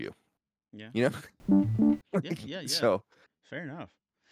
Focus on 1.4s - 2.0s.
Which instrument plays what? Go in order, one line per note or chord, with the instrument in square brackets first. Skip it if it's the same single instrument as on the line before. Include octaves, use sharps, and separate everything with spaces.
[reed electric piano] G3 D4
A2
A3 D4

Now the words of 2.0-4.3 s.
Yeah, yeah, yeah. So Fair enough.